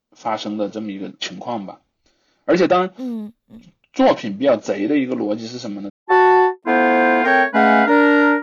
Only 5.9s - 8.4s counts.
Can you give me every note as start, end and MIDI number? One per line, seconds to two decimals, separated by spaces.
6.09 6.47 66
6.09 6.47 81
6.67 7.24 57
6.67 7.24 59
6.67 7.24 64
6.67 7.24 65
6.67 7.24 72
7.25 7.43 57
7.25 7.43 60
7.25 7.43 70
7.25 7.43 73
7.25 7.43 79
7.54 7.84 56
7.54 7.84 57
7.54 7.84 61
7.54 7.84 71
7.54 7.84 77
7.54 7.84 78
7.87 8.36 62
7.87 8.36 70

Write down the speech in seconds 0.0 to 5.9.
发生的这么一个情况吧。而且当嗯作品比较贼的一个逻辑是什么呢？